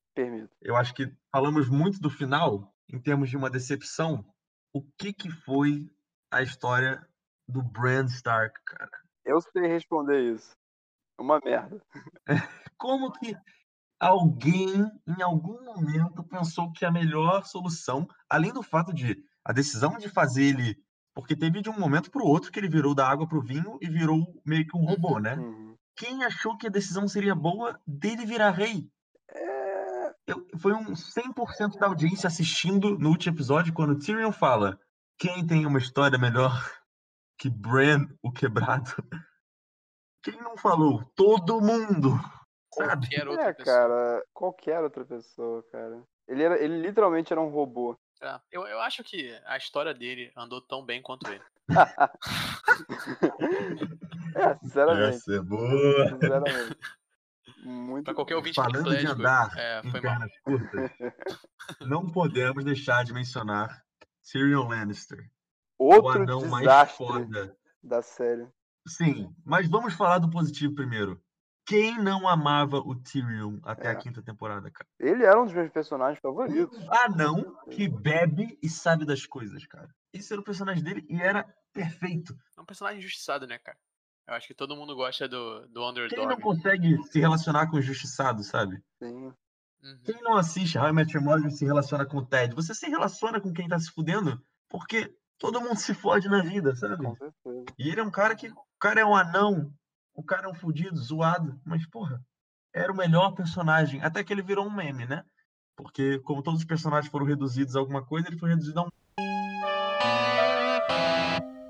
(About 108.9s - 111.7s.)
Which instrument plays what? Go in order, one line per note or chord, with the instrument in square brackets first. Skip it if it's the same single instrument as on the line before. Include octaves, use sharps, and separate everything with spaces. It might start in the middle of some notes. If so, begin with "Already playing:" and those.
[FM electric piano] G3 [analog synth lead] G#5
[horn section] A3 D5
[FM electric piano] A#2 C5 [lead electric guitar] B3
[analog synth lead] E5 [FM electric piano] D#6 F6 G6
[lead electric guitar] F2 E3 [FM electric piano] C4 D#5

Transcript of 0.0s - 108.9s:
Permito. eu acho que falamos muito do final, em termos de uma decepção. O que que foi a história do Bran Stark, cara? Eu sei responder isso. Uma merda. Como que alguém, em algum momento, pensou que a melhor solução, além do fato de a decisão de fazer ele. Porque teve de um momento para o outro que ele virou da água para o vinho e virou meio que um robô, né? Uhum. Quem achou que a decisão seria boa dele virar rei? É... Eu- foi um 100% da audiência assistindo no último episódio quando Tyrion fala: Quem tem uma história melhor que Bran o Quebrado? Quem não falou? Todo mundo! Sabe? Qualquer outra é, pessoa. cara, qualquer outra pessoa, cara. Ele, era, ele literalmente era um robô. É, Eu, eu acho que a história dele andou tão bem quanto ele. É, sinceramente. Essa é boa! Sinceramente. Muito. Pra qualquer ouvinte Falando de andar é, em foi mal. curtas, não podemos deixar de mencionar Tyrion Lannister, o Outro anão mais desastre foda. da série. Sim, mas vamos falar do positivo primeiro. Quem não amava o Tyrion até É. a quinta temporada, cara? Ele era um dos meus personagens favoritos. Anão que bebe e sabe das coisas, cara. Esse era o personagem dele e era perfeito. É um personagem injustiçado, né, cara? Eu acho que todo mundo gosta do, do Quem underdog. não consegue se relacionar com o injustiçado, sabe? Sim. Uhum. Quem não assiste How I Met Your Mother e se relaciona com o Ted? Você se relaciona com quem tá se fudendo porque todo mundo se fode na vida, sabe? Com certeza. E ele é um cara que. O cara é um anão. O cara é um fudido, zoado. Mas, porra, era o melhor personagem. Até que ele virou um meme, né? Porque, como todos os personagens foram reduzidos a alguma coisa, ele foi reduzido a um